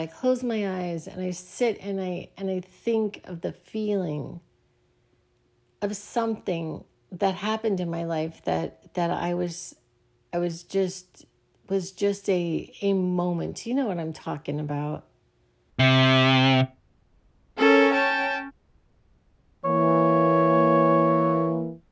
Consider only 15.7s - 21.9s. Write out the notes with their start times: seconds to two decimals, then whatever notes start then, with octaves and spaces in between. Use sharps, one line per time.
15.79 C3
17.59 C#4 A4 A#4
17.93 G5 A5
19.65 E3 A#3 C#5